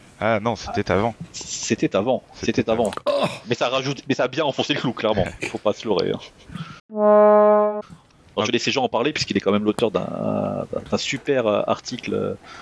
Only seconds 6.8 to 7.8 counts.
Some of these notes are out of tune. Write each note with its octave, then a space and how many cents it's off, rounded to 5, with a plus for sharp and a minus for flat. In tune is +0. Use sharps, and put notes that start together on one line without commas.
G#3 +20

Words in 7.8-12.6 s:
Je vais laisser Jean en parler puisqu'il est quand même l'auteur d'un super article euh,